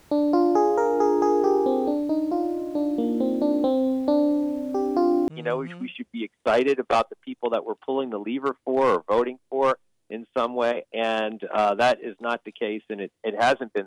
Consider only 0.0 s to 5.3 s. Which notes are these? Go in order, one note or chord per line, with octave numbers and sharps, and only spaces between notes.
D4
F4
G#4
A#4
G#4
G#4
G4
C4
D4
D#4
F4
D4
A#3
C4
D4
C4
D4
G4
F4